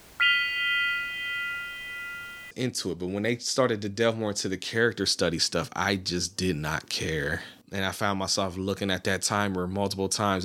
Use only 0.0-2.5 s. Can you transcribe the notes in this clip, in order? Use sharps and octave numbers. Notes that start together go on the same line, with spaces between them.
F6 B6 D#7 F7 G7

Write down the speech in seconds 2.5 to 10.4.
into it. But when they started to delve more into the character study stuff, I just did not care. And I found myself looking at that timer multiple times